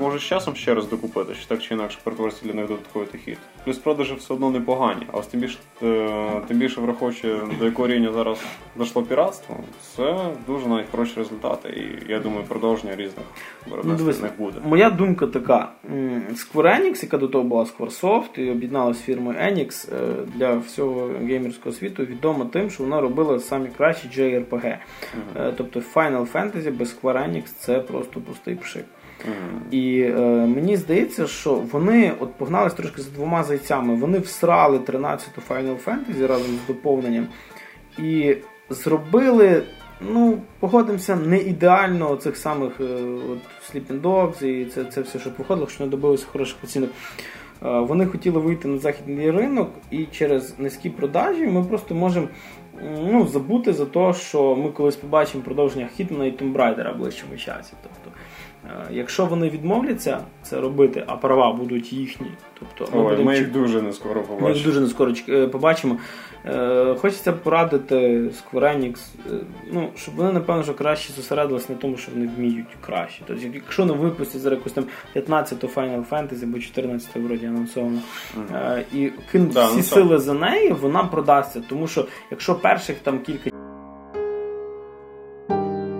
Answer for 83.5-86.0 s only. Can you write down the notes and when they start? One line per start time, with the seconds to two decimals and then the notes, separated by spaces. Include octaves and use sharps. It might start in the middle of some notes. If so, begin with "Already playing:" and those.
Already playing: C#2 C#3 G#3
84.14 G#4
85.49 G2 D#3 G3 G4